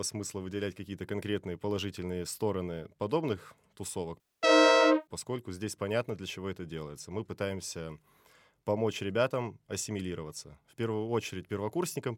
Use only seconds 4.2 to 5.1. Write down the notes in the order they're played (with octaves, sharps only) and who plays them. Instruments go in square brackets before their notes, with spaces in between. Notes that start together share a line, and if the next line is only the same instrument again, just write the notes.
[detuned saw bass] D#4 [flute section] A#4 C5 [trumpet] E5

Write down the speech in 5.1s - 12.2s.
поскольку здесь понятно, для чего это делается. Мы пытаемся помочь ребятам ассимилироваться. В первую очередь первокурсникам,